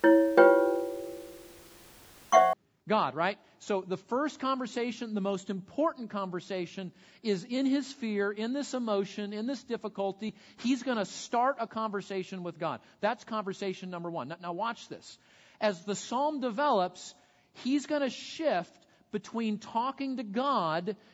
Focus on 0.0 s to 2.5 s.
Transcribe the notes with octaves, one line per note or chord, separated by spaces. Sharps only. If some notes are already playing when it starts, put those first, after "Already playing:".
E4 C#5
F4 G4 B4 C#5 G5
C5 D5 E5 F#5 C#6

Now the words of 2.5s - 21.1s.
God, right? So the first conversation, the most important conversation, is in his fear, in this emotion, in this difficulty. He's going to start a conversation with God. That's conversation number one. Now, now watch this. As the psalm develops, he's going to shift between talking to God